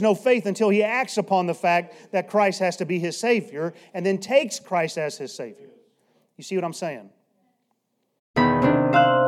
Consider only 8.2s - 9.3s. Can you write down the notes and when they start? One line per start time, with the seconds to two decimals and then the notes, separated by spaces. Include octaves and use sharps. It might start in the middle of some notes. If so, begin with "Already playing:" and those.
8.36 E2 B2 D#3 B5
8.62 C3 D#3 D4
8.93 C5 F5 E6 F#6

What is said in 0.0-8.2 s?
no faith until he acts upon the fact that Christ has to be his Savior and then takes Christ as his Savior. You see what I'm saying?